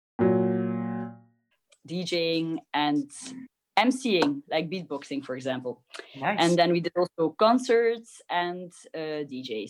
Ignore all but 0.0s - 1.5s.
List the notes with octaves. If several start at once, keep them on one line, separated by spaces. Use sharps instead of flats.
A#2 F#3